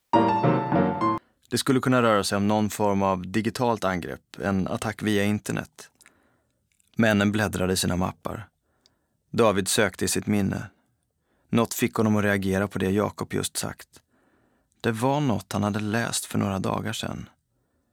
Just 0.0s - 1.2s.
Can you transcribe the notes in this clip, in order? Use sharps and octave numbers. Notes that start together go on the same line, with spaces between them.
A2 G3 A#3 A#5
A5
C3 D#3 F#3 A#3
F#2 D3 F#3 A#3
A2 C6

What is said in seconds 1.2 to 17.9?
Det skulle kunna röra sig om någon form av digitalt angrepp, en attack via internet. Männen bläddrade i sina mappar. David sökte i sitt minne. Något fick honom att reagera på det Jakob just sagt. Det var något han hade läst för några dagar sedan.